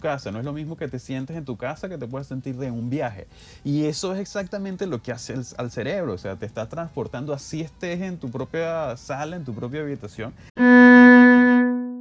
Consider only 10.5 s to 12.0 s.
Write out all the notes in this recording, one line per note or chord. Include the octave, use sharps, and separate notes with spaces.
B3